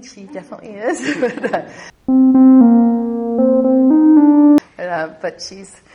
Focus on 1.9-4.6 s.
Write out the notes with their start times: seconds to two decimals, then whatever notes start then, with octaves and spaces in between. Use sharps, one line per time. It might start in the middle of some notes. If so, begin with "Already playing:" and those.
2.08 C4
2.35 C4
2.61 A#3
3.38 C4
3.64 C4
3.91 D#4
4.17 D4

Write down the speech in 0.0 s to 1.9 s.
She definitely is, but, uh,